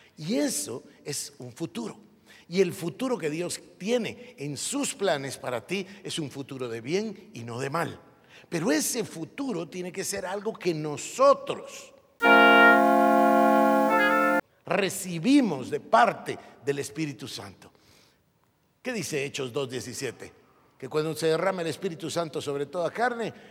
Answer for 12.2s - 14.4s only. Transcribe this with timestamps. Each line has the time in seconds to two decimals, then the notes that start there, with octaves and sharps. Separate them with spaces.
12.22 F3 A3 C#4 F4 A#4
13.88 F3 A3 D4 F4 A4
13.98 G#4
14.08 A4